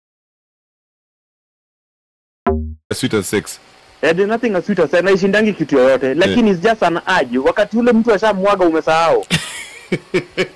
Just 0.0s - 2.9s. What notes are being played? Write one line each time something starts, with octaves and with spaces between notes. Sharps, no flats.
D#2